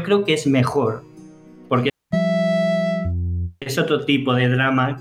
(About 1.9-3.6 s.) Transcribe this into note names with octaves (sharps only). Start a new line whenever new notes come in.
F3 G3 E5
F2